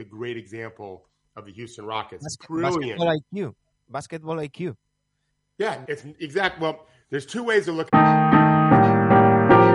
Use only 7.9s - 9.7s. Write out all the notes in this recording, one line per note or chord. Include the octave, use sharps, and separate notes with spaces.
D#3 A3 D#4
D#3 A3 D#4
A2 G3 A#3
A2 G3 A#3
A2 F3 C4 G4 A#4